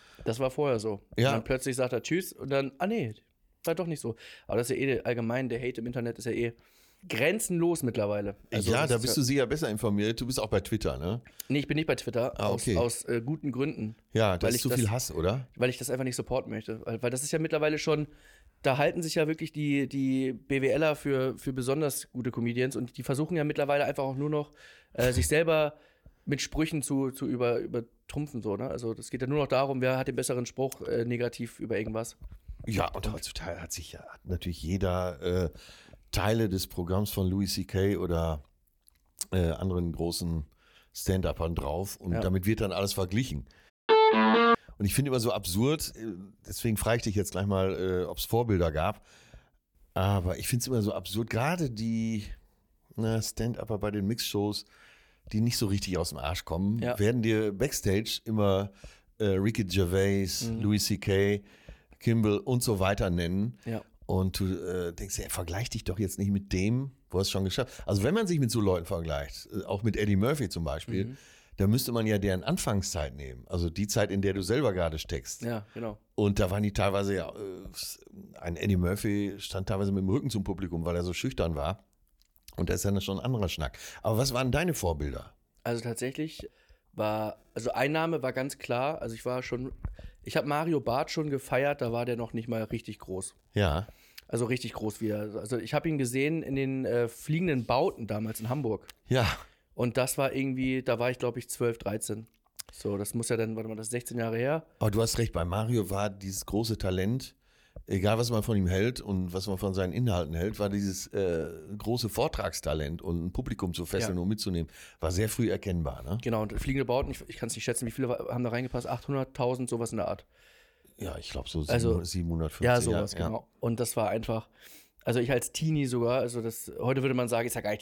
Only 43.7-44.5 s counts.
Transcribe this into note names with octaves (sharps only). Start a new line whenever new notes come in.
A4
A2
A#3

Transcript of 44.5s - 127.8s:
Und ich finde immer so absurd, äh, deswegen frage ich dich jetzt gleich mal, äh, ob es Vorbilder gab. Aber ich finde es immer so absurd, gerade die Stand-Upper bei den Mix-Shows, die nicht so richtig aus dem Arsch kommen, Ja. werden dir Backstage immer äh, Ricky Gervais, Mhm. Louis C.K., Kimball und so weiter nennen. Ja. Und du äh, denkst, ja, vergleich dich doch jetzt nicht mit dem, wo es schon geschafft Also wenn man sich mit so Leuten vergleicht, äh, auch mit Eddie Murphy zum Beispiel, Mhm. da müsste man ja deren Anfangszeit nehmen. Also die Zeit, in der du selber gerade steckst. Ja, genau. Und da waren die teilweise ja, äh, ein Eddie Murphy stand teilweise mit dem Rücken zum Publikum, weil er so schüchtern war. Und das ist ja schon ein anderer Schnack. Aber was waren deine Vorbilder? Also tatsächlich war, also Einnahme war ganz klar. Also ich war schon, ich habe Mario Barth schon gefeiert, da war der noch nicht mal richtig groß. Ja. Also richtig groß wieder. Also ich habe ihn gesehen in den äh, fliegenden Bauten damals in Hamburg. Ja. Und das war irgendwie, da war ich glaube ich 12, 13. So, das muss ja dann, warte mal, das ist 16 Jahre her. Aber du hast recht, bei Mario war dieses große Talent, egal was man von ihm hält und was man von seinen Inhalten hält, war dieses äh, große Vortragstalent und ein Publikum zu fesseln Ja. und mitzunehmen, war sehr früh erkennbar. Ne? Genau, und fliegende Bauten, ich, ich kann es nicht schätzen, wie viele haben da reingepasst? 800.000, sowas in der Art. Ja, ich glaube so Also- 750. Ja, sowas, ja. genau. Und das war einfach, also ich als Teenie sogar, also das, heute würde man sagen, ist ja gar nicht